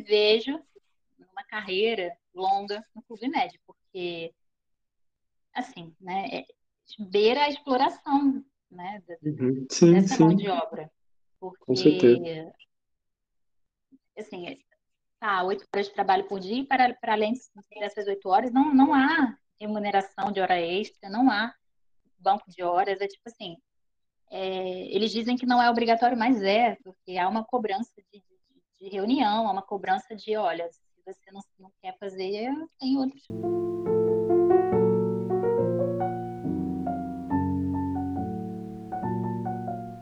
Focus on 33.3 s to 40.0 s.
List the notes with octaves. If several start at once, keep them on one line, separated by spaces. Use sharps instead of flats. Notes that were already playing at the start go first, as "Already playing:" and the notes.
Already playing: A2 F3
F4
A2 F3 A4
A4
F4
F#4
A#2 F#3 A4
F#4
A#4
A#2 F3 C5
C#5
F#5
F2 D#3 F#3
F5
F#2 C#3 F#3 A5
A5
F#5
A2 F#3 F#5
F#5
A#2 F#3 A5
A5
F#5
F5